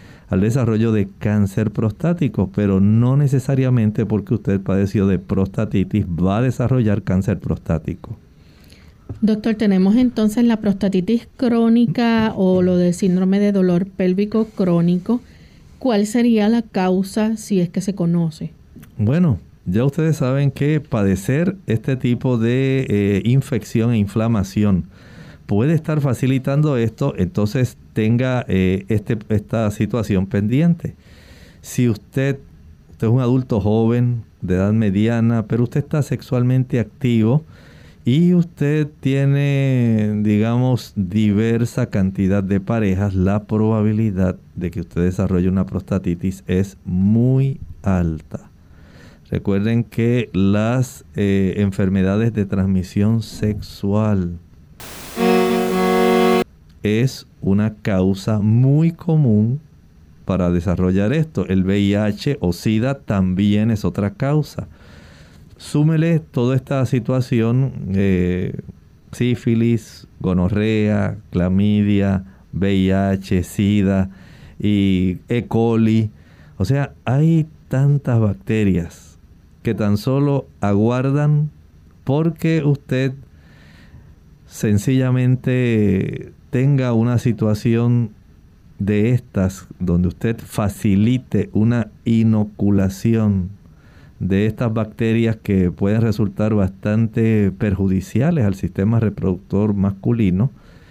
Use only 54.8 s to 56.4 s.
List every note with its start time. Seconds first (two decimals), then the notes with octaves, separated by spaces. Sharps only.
55.17 F#3 A#3
55.69 F#3 A#3